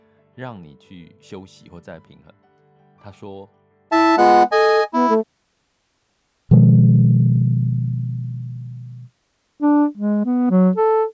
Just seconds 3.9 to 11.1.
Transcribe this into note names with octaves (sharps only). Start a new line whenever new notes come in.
E4 E5 A5
G#3 B3 F4 F#5
A4 D#5 G#5
B3 E4
A3
B2 D#3 F3 G#3
D4
G#3
B3
F#3
A4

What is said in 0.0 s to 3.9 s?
让你去休息或再平衡。他说，